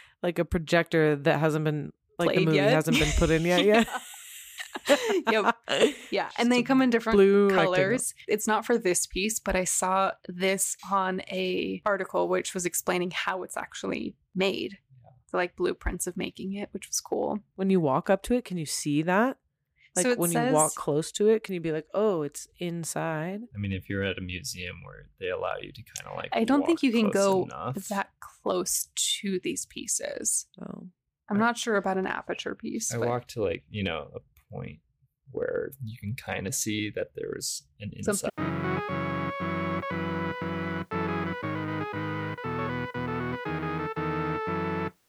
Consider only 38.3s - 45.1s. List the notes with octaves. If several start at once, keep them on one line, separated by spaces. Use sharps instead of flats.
F#2 C#3 E3 D#4
F#4
G#4
F#2 C#3 E3 C#5
F#2 E3
C#5
F#2 E3 B4
F#2 E3
F#2 E3 A4
G#4
B4
G#2 D#3 C#5
B4
B4
G#4
G#2 D#3 B4
B4
E2 B2 A4
C#5
B4
E2 B2 B4
A4
F#4
B4
E2 D#3 G#4
G#4
A4
E2 D#3 A4
F#2 E3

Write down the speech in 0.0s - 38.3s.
like a projector that hasn't been like the movie yet? hasn't been put in yet. Yeah. Yep. Yeah, and they come in different blue rectangle. colors. It's not for this piece, but I saw this on a article which was explaining how it's actually made. So like blueprints of making it, which was cool. When you walk up to it, can you see that? Like So when says- you walk close to it, can you be like, "Oh, it's inside"? I mean, if you're at a museum where they allow you to kind of like, I don't think you can go enough, that close to these pieces. Oh, I'm not sure about an aperture piece. I but walked to like you know a point where you can kind of see that there was an Something.